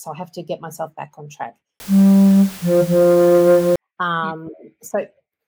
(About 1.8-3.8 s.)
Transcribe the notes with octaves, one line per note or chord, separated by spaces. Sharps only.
G3
F3
F3